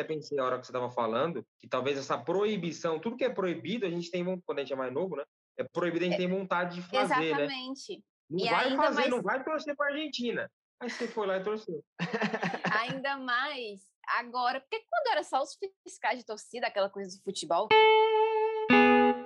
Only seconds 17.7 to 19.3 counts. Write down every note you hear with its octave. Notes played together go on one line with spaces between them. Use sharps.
A4
B3 G#4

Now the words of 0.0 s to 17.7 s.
pensei a hora que você estava falando, que talvez essa proibição, tudo que é proibido, a gente tem, quando a gente é mais novo, né? É proibido a gente ter vontade de fazer, né? Exatamente. né? Não e vai fazer, mais... não vai torcer para a Argentina. Aí você foi lá e torceu. ainda mais agora, porque quando era só os fiscais de torcida, aquela coisa do futebol,